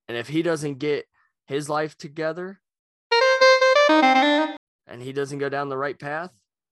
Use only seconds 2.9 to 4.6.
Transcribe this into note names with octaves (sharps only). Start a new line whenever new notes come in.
A#4
C5
C5
C5
D5
D#4
C4
C4
D4
D#4